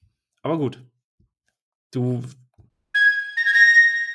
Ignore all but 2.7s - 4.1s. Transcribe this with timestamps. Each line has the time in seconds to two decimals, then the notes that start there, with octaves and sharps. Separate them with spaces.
2.94 G#6
3.37 A#6
3.45 G#6
3.53 A#6